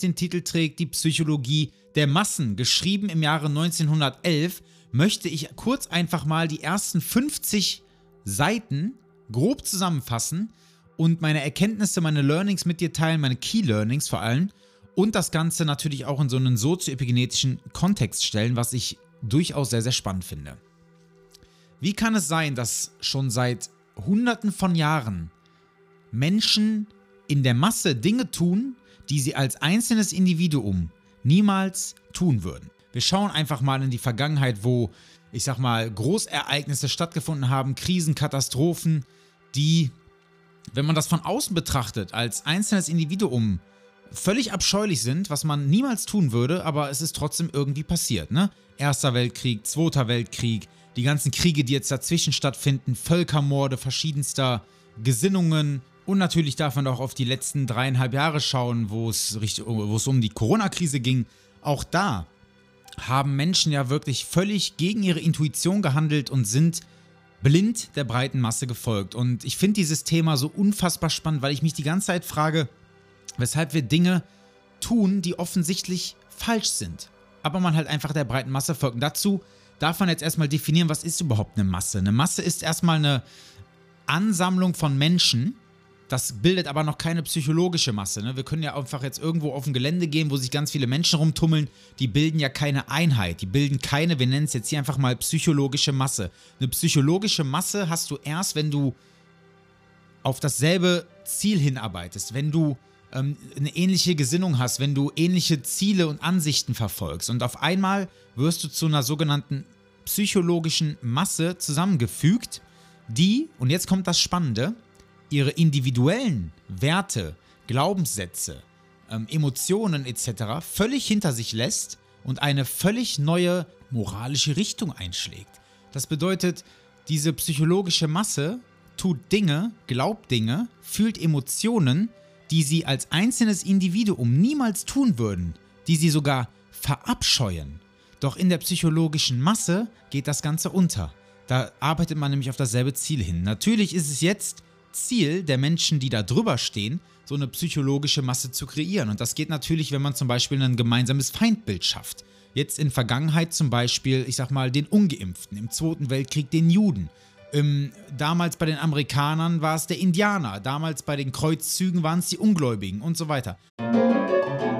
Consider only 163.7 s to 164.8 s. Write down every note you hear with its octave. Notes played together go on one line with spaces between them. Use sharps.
A#2
A#3 C4 G#4 A#4 B4
G3 C4 C#4 E4 G#4
F#4 C#5 D5
C#3 A5
D#2 B2 G3 E4 A4 F#5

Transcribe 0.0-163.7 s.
den Titel trägt Die Psychologie der Massen, geschrieben im Jahre 1911, möchte ich kurz einfach mal die ersten 50 Seiten grob zusammenfassen und meine Erkenntnisse, meine Learnings mit dir teilen, meine Key Learnings vor allem und das Ganze natürlich auch in so einen sozioepigenetischen Kontext stellen, was ich durchaus sehr, sehr spannend finde. Wie kann es sein, dass schon seit Hunderten von Jahren Menschen in der Masse Dinge tun, die sie als einzelnes Individuum niemals tun würden? Wir schauen einfach mal in die Vergangenheit, wo, ich sag mal, Großereignisse stattgefunden haben, Krisen, Katastrophen, die, wenn man das von außen betrachtet, als einzelnes Individuum völlig abscheulich sind, was man niemals tun würde, aber es ist trotzdem irgendwie passiert. Ne? Erster Weltkrieg, Zweiter Weltkrieg, die ganzen Kriege, die jetzt dazwischen stattfinden, Völkermorde verschiedenster Gesinnungen und natürlich darf man auch auf die letzten dreieinhalb Jahre schauen, wo es, wo es um die Corona-Krise ging. Auch da haben Menschen ja wirklich völlig gegen ihre Intuition gehandelt und sind blind der breiten Masse gefolgt. Und ich finde dieses Thema so unfassbar spannend, weil ich mich die ganze Zeit frage, weshalb wir Dinge tun, die offensichtlich falsch sind. Aber man halt einfach der breiten Masse folgt. Und dazu darf man jetzt erstmal definieren, was ist überhaupt eine Masse. Eine Masse ist erstmal eine Ansammlung von Menschen. Das bildet aber noch keine psychologische Masse. Ne? Wir können ja einfach jetzt irgendwo auf ein Gelände gehen, wo sich ganz viele Menschen rumtummeln. Die bilden ja keine Einheit. Die bilden keine, wir nennen es jetzt hier einfach mal psychologische Masse. Eine psychologische Masse hast du erst, wenn du auf dasselbe Ziel hinarbeitest. Wenn du ähm, eine ähnliche Gesinnung hast, wenn du ähnliche Ziele und Ansichten verfolgst. Und auf einmal wirst du zu einer sogenannten psychologischen Masse zusammengefügt, die, und jetzt kommt das Spannende, ihre individuellen Werte, Glaubenssätze, ähm, Emotionen etc. völlig hinter sich lässt und eine völlig neue moralische Richtung einschlägt. Das bedeutet, diese psychologische Masse tut Dinge, glaubt Dinge, fühlt Emotionen, die sie als einzelnes Individuum niemals tun würden, die sie sogar verabscheuen. Doch in der psychologischen Masse geht das Ganze unter. Da arbeitet man nämlich auf dasselbe Ziel hin. Natürlich ist es jetzt Ziel der Menschen, die da drüber stehen, so eine psychologische Masse zu kreieren. Und das geht natürlich, wenn man zum Beispiel ein gemeinsames Feindbild schafft. Jetzt in Vergangenheit zum Beispiel, ich sag mal, den Ungeimpften, im Zweiten Weltkrieg den Juden ähm, damals bei den Amerikanern war es der Indianer, damals bei den Kreuzzügen waren es die Ungläubigen und so weiter.